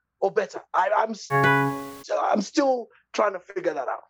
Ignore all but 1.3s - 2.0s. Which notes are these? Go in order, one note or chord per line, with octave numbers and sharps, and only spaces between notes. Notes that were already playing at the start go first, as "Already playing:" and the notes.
Already playing: C#3 C#5
B4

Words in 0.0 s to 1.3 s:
or better. I, am I'm,